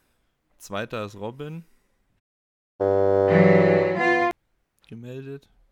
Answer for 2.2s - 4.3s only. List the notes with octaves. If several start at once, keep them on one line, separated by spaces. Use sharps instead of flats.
G2
E3 F#3
B3 F4